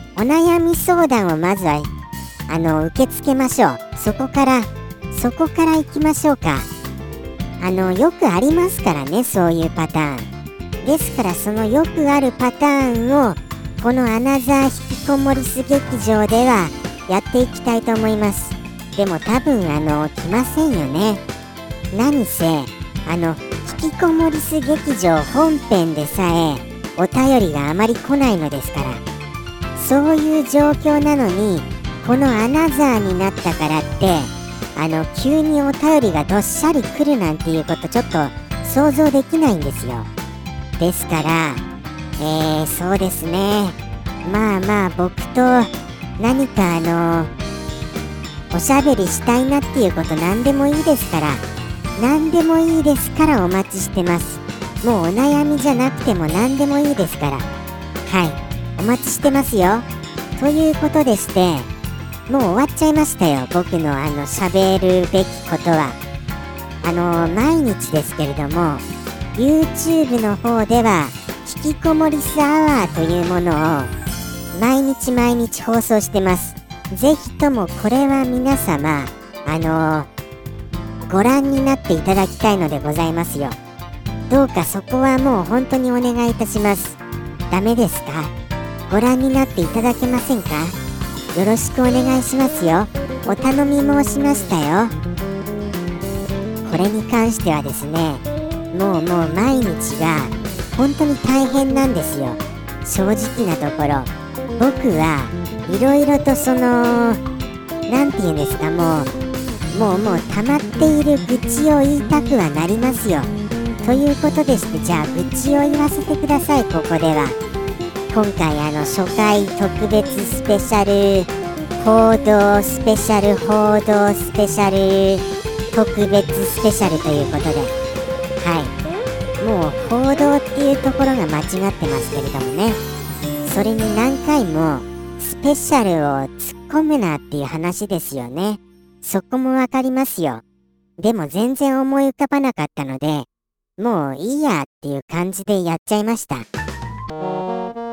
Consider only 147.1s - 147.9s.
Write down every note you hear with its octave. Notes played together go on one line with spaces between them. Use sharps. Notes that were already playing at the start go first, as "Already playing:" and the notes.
Already playing: D#3
F#3
A#3
A#3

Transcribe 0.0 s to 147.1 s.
お悩み相談をまずはあの受け付けましょう。そこからそこから行きましょうか。あのよくありますからねそういうパターン。ですからそのよくあるパターンをこのアナザー引きこもりす劇場ではやっていきたいと思います。でも多分あの来ませんよね。何せあの引きこもりす劇場本編でさえお便りがあまり来ないのですから。そういう状況なのにこのアナザーになったからってあの急にお便りがどっしゃり来るなんていうことちょっと想像できないんですよ。ですからえー、そうですね。まあまあ僕と何かあのおしゃべりしたいなっていうこと何でもいいですから何でもいいですからお待ちしてます。もうお悩みじゃなくても何でもいいですから。はい。待ちしてますよ。ということでしてもう終わっちゃいましたよ。僕のあの喋るべきことは。あの毎日ですけれども YouTube の方では 引きこもりスアワーというものを毎日毎日放送してます。ぜひともこれは皆様あのご覧になっていただきたいのでございますよ。どうかそこはもう本当にお願いいたします。ダメですか？ご覧になっていただけませんか？よろしくお願いしますよ。お頼み申しましたよ。これに関してはですねもうもう毎日が本当に大変なんですよ。正直なところ。僕はいろいろとその何て言うんですかもうもうもう溜まっている愚痴を言いたくはなりますよ。ということでしてじゃあ愚痴を言わせてくださいここでは。今回あの初回特別スペシャル報道スペシャル報道スペシャル特別スペシャルということではい。もう報道っていうところが間違ってますけれどもね。それに何回もスペシャルを突っ込むなっていう話ですよね。そこもわかりますよ。でも全然思い浮かばなかったのでもういいやっていう感じでやっちゃいました。